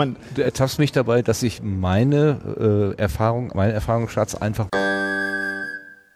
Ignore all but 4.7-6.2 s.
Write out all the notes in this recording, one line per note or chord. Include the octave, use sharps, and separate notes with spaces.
G2 G6 G#6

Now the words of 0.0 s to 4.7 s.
meine, du ertappst mich dabei, dass ich meine äh, Erfahrung, meinen Erfahrungsschatz einfach